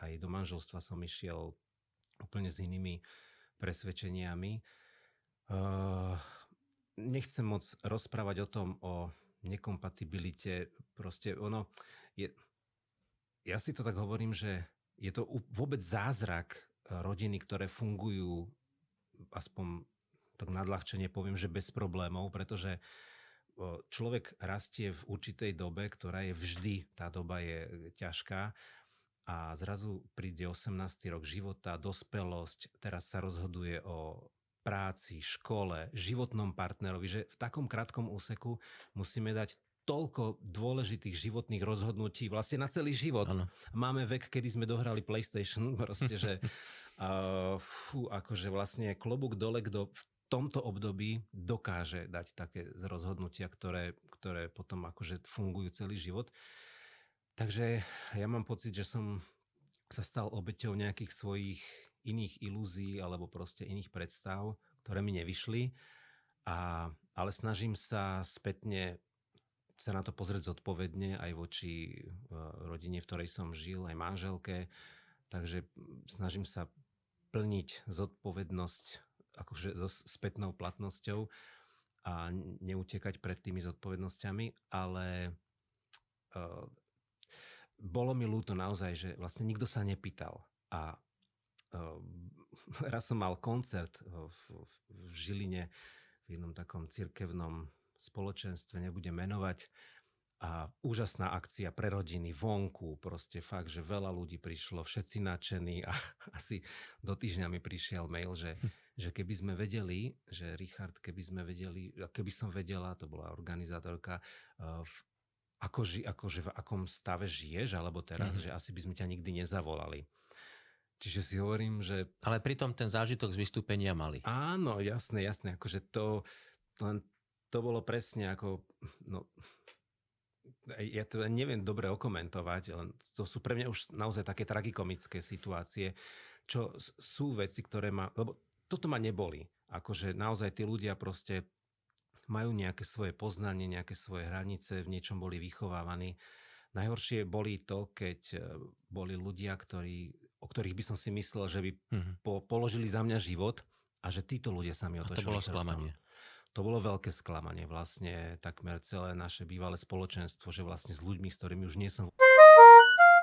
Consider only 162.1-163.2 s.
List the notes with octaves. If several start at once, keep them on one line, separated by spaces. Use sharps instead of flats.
C5
D#5
A#4
F#6
F5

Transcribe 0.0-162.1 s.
Aj do manželstva som išiel úplne s inými presvedčeniami. Uh, nechcem moc rozprávať o tom, o nekompatibilite. Proste ono je... Ja si to tak hovorím, že je to vôbec zázrak uh, rodiny, ktoré fungujú aspoň tak nadľahčenie poviem, že bez problémov, pretože uh, človek rastie v určitej dobe, ktorá je vždy, tá doba je ťažká a zrazu príde 18. rok života, dospelosť, teraz sa rozhoduje o práci, škole, životnom partnerovi, že v takom krátkom úseku musíme dať toľko dôležitých životných rozhodnutí vlastne na celý život. Ano. Máme vek, kedy sme dohrali PlayStation, proste, že uh, fú, akože vlastne klobúk dole, kto v tomto období dokáže dať také rozhodnutia, ktoré, ktoré potom akože fungujú celý život. Takže ja mám pocit, že som sa stal obeťou nejakých svojich iných ilúzií alebo proste iných predstav, ktoré mi nevyšli. A, ale snažím sa spätne sa na to pozrieť zodpovedne aj voči e, rodine, v ktorej som žil, aj manželke. Takže snažím sa plniť zodpovednosť akože so spätnou platnosťou a neutekať pred tými zodpovednosťami, ale e, bolo mi ľúto naozaj, že vlastne nikto sa nepýtal. A uh, raz som mal koncert v, v, v Žiline v jednom takom cirkevnom spoločenstve, nebudem menovať. A úžasná akcia pre rodiny vonku, proste fakt, že veľa ľudí prišlo, všetci nadšení a asi do týždňa mi prišiel mail, že, hm. že keby sme vedeli, že Richard, keby sme vedeli, keby som vedela, to bola organizátorka, v ako, ži, akože v akom stave žiješ, alebo teraz, mm-hmm. že asi by sme ťa nikdy nezavolali. Čiže si hovorím, že... Ale pritom ten zážitok z vystúpenia mali. Áno, jasné, jasné. Akože to, len to bolo presne ako... No, ja to neviem dobre okomentovať, len to sú pre mňa už naozaj také tragikomické situácie, čo sú veci, ktoré ma... Lebo toto ma neboli. Akože naozaj tí ľudia proste majú nejaké svoje poznanie, nejaké svoje hranice, v niečom boli vychovávaní. Najhoršie boli to, keď e, boli ľudia, ktorí, o ktorých by som si myslel, že by mm-hmm. po, položili za mňa život a že títo ľudia sa mi otočili. A to bolo sklamanie. To bolo veľké sklamanie. Vlastne takmer celé naše bývalé spoločenstvo, že vlastne s ľuďmi, s ktorými už nie som